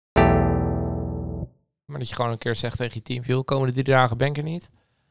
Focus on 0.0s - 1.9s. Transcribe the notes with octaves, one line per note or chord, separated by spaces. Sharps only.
B1 E2 A3 G4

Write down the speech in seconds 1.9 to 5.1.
Maar dat je gewoon een keer zegt tegen je team... Joh, komende drie dagen ben ik er niet.